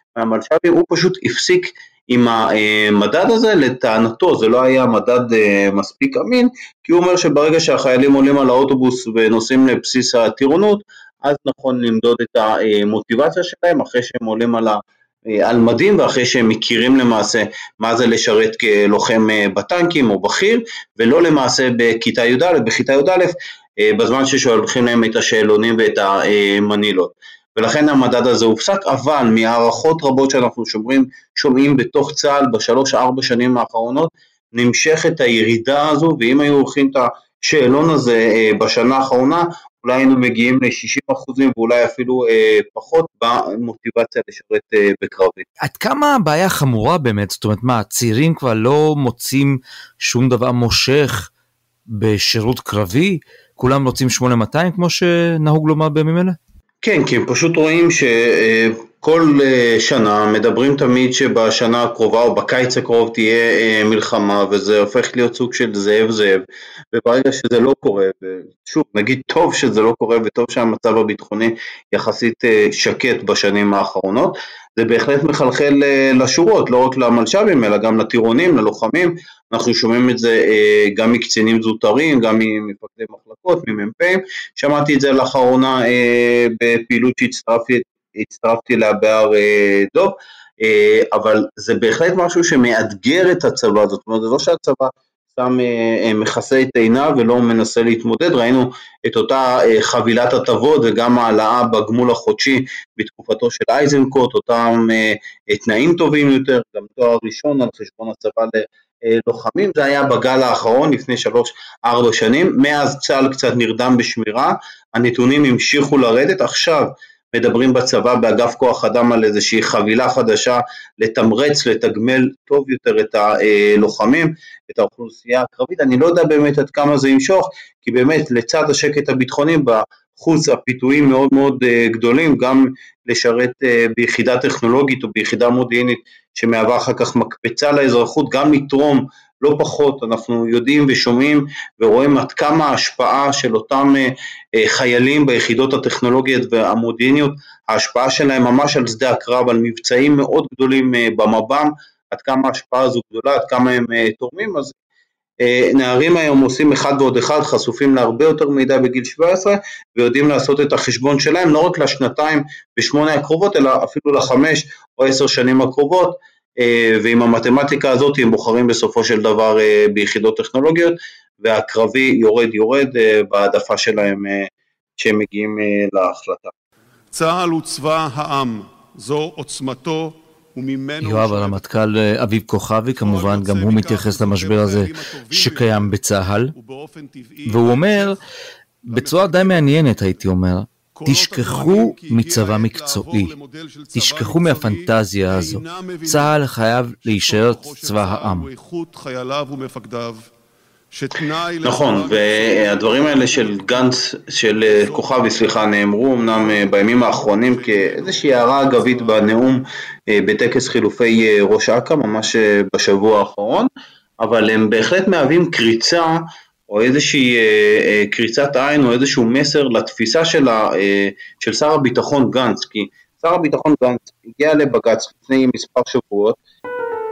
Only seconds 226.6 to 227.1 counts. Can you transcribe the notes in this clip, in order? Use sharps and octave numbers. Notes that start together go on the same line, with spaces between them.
B4
A#4
A4